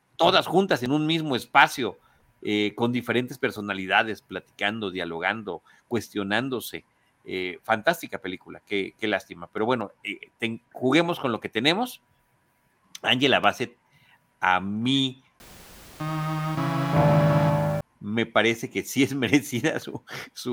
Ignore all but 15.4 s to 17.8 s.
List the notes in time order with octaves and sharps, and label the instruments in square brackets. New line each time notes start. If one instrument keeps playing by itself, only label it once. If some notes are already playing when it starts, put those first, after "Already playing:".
[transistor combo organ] D#3
C#3 E3
[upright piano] G#1 D#2